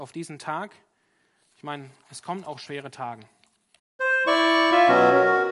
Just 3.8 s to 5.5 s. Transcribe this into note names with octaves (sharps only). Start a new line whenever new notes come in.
C5
E4 D5 C#6
F4 E5
B2 F#3 C#4 F#4
F#4 A#4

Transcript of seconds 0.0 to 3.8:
auf diesen Tag, ich meine, es kommen auch schwere Tage.